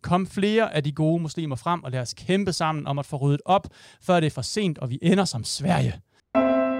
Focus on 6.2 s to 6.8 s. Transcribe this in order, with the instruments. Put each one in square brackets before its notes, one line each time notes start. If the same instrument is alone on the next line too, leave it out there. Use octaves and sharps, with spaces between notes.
[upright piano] C4 E5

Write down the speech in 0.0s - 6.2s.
Kom flere af de gode muslimer frem, og lad os kæmpe sammen om at få ryddet op, før det er for sent, og vi ender som Sverige.